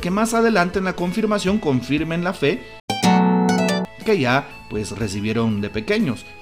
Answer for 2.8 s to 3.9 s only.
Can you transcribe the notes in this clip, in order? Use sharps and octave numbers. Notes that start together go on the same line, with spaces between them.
G5
E2 B2 F#3 A3 D5 F#5
F#5
E5
D5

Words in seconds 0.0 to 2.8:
que más adelante en la confirmación confirmen la fe